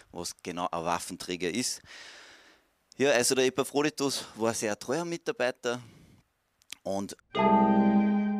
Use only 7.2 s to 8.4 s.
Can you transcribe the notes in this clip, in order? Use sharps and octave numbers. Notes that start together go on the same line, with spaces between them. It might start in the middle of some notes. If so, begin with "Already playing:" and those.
C2 G#3 G#4 A4 E5 G5 A5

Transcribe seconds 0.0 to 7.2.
was genau ein Waffenträger ist. Ja, also der Epaphroditus war sehr treuer Mitarbeiter und